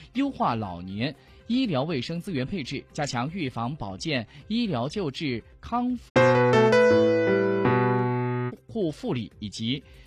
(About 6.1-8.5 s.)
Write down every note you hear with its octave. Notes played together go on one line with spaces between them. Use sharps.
B2 C5
B4
A3 A4
B4
A2
G3
B2